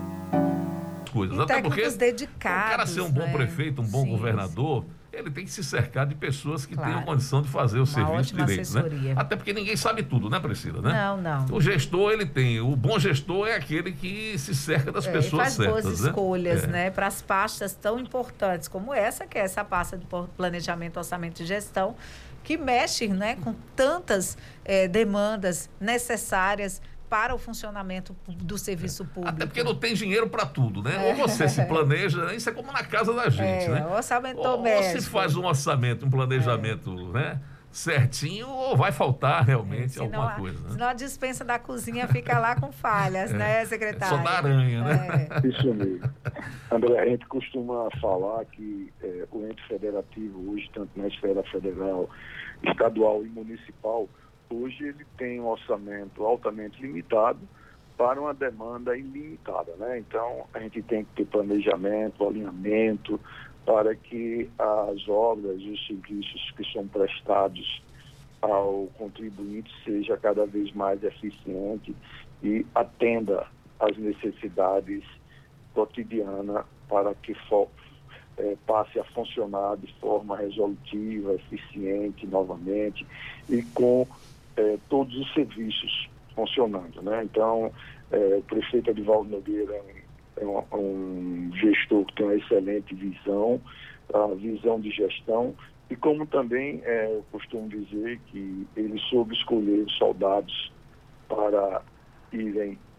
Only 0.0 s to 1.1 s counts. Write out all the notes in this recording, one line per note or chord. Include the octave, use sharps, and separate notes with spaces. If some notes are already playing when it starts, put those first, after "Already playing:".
Already playing: F#2 E3
F#2 C#3 E3 D5 F#5